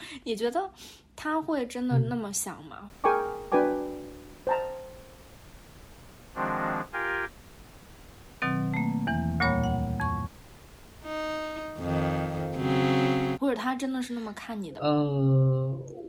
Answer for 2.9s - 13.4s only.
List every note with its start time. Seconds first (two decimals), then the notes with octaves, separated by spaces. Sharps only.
3.04 G#4 A#4 G5 G#5 C#6 D6
3.52 D4 F#4 B4 G5 G#5 D6
4.47 C5 A5 A#5
6.35 D#3 F3 G#3 C4 D4 F#4
6.93 F4 G4 A#4 F5 G5 G#5
8.42 B2 D#3 F#3 C4
8.74 A3 A#3
9.07 E2 E3
9.40 D2 A#2 G3 A#3 C#5 B5
9.64 F#5
10.00 F2 C#6
11.05 D#4
11.78 F2 D#3
12.55 C#3 F#3 C4